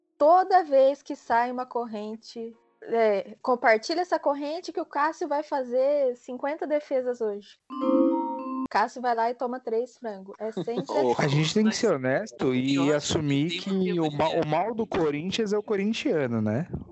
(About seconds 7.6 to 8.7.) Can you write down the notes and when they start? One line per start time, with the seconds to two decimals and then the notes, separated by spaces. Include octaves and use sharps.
7.70 C4 D4
7.81 A#3 C#4 D#4 E4 C5
8.11 A#5
8.39 C4